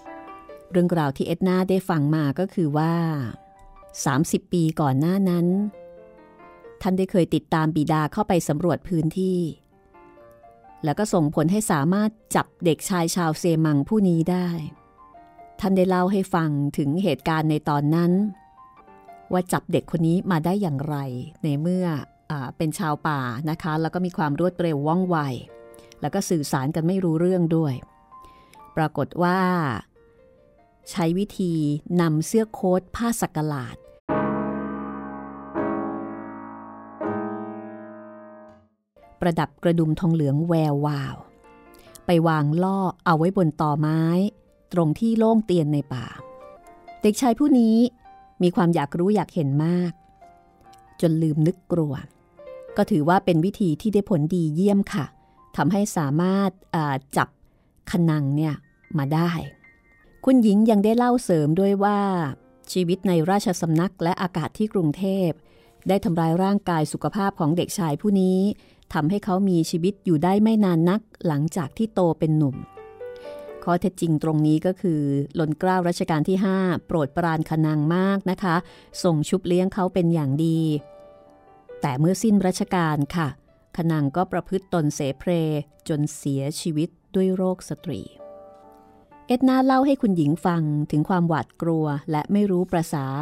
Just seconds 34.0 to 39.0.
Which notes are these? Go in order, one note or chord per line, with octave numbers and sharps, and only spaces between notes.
C#2 C#3 E3 A3 D#4
A1 A2 G#3 C#4
A2 G#3 D#4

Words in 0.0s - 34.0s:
เรื่องราวที่เอ็ดนาได้ฟังมาก็คือว่า 30 ปีก่อนหน้านั้น ท่านได้เคยติดตามบิดาเข้าไปสำรวจพื้นที่แล้วก็ส่งผลให้สามารถจับเด็กชายชาวเซมังผู้นี้ได้ท่านได้เล่าให้ฟังถึงเหตุการณ์ในตอนนั้นว่าจับเด็กคนนี้มาได้อย่างไรในเมื่ออเป็นชาวป่านะคะ แล้วก็มีความรวดเร็วว่องไวแล้วก็สื่อสารกันไม่รู้เรื่องด้วยปรากฏว่าใช้วิธีนำเสื้อโค้ทผ้าสักหลาด